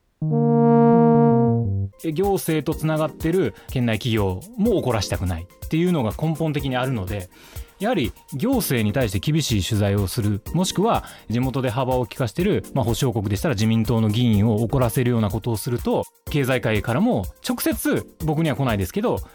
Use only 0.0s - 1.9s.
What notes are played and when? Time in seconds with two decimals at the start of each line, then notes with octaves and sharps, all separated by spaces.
0.22 D#3
0.31 D3 A#3
0.93 F3
0.98 D#3
1.15 D3
1.31 C3
1.48 A#2
1.65 G2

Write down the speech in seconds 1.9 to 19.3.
行政とつながってる県内企業も怒らせたくないっていうのが根本的にあるのでやはり行政に対して厳しい取材をするもしくは地元で幅を利かしている、まあ、保証国でしたら自民党の議員を怒らせるようなことをすると経済界からも直接僕には来ないですけど